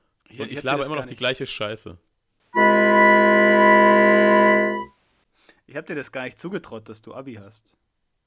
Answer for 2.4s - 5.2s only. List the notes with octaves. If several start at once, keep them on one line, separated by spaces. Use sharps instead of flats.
C2 G#3 F4 B5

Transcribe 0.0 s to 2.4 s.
Ich, Und ich, dir laber immer noch die nicht- gleiche Scheiße.